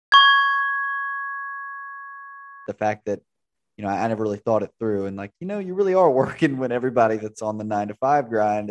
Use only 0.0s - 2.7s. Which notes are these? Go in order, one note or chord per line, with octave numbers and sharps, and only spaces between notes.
C#6 G#6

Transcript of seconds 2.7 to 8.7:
the fact that you know, I, I never really thought it through, and like you know, you really are working when everybody that's on the nine to five grind